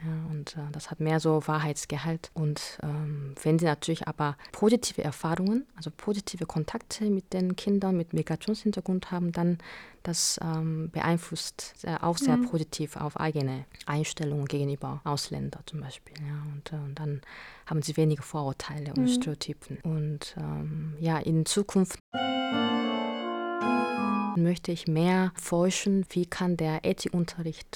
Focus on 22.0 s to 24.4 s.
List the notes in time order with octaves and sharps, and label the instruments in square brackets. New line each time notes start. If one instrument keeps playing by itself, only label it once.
[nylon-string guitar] C4 [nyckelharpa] C5 F#5 [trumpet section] F5
[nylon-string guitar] A#3 D4 [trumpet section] F4 D5 A5
[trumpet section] G#3 A3 C#5
F4
[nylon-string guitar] A3 B3 [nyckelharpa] G#5
[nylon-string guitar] G#3 [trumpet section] D#4 B5 D6